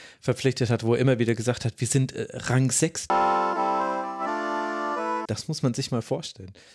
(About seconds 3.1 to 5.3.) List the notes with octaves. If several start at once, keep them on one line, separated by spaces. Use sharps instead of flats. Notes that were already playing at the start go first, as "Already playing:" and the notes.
Already playing: G3 C4 F4 A4
G3 C4 E4 A4
C5
D5
E5
A3 D4 F4 D5
A3 E4 B4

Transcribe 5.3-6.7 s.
Das muss man sich mal vorstellen.